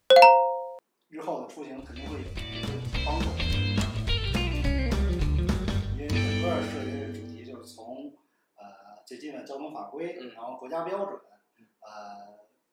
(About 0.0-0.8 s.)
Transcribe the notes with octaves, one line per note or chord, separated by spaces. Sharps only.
C5
F5
A#5